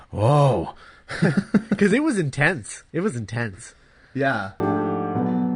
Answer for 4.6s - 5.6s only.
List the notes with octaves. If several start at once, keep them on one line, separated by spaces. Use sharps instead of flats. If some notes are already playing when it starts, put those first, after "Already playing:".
Already playing: G#2 F3 A3 D4 G4
B2 F#3 B3